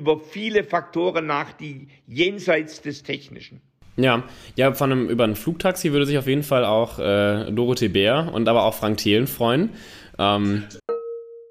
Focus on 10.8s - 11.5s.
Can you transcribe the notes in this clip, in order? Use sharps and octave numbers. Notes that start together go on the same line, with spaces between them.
A#4